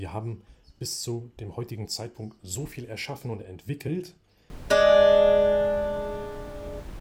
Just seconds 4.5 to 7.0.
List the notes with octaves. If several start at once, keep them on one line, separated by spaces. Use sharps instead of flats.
G#3 D4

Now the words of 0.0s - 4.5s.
Wir haben bis zu dem heutigen Zeitpunkt so viel erschaffen und entwickelt,